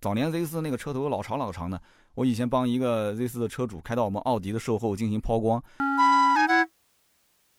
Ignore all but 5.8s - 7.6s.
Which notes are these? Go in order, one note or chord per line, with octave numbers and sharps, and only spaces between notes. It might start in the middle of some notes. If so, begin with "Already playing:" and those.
Already playing: C#4
B5
D#4 G#5
E4 F#5